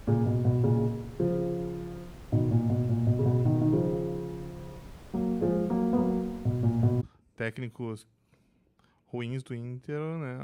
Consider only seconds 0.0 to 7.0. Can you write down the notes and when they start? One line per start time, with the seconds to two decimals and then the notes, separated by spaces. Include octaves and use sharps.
0.07 A#2 C#3
0.26 B2
0.45 B2
0.63 A#2 C#3
1.19 C#3 F3
2.32 B2 D#3
2.51 A#2
2.70 B2
2.89 A#2
3.07 B2
3.19 C#3
3.26 B2
3.45 B2 D#3
3.61 D#3
3.72 C#3 F3
5.13 F#3 A#3
5.41 F3 G#3
5.70 F#3 A#3
5.93 B3
5.97 F#3 A#3
6.45 B2
6.63 A#2
6.83 B2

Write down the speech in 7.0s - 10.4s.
técnicos ruins do Inter, né?